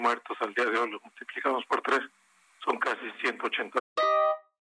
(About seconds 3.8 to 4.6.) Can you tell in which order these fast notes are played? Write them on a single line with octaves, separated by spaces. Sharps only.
D#5 B5 G4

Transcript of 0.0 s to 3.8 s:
muertos al día de hoy los multiplicamos por tres, son casi 180